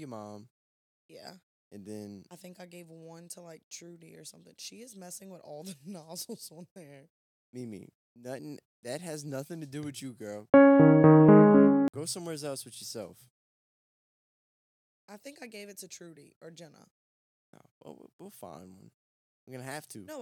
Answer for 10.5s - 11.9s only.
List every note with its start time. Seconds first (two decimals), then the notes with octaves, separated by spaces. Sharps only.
10.54 C#4 C#5
10.79 D#3
11.04 D#3
11.28 G#3
11.54 C#4